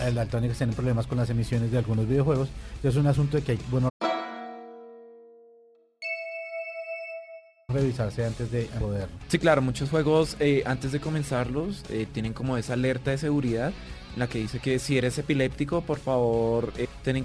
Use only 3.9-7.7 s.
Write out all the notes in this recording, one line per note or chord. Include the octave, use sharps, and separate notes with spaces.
A#3 E4 E5 F#5
E5 C#7 E7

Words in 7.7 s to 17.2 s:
revisarse antes de poder. Sí, claro, muchos juegos eh, antes de comenzarlos eh, tienen como esa alerta de seguridad la que dice que si eres epiléptico, por favor, eh, ten en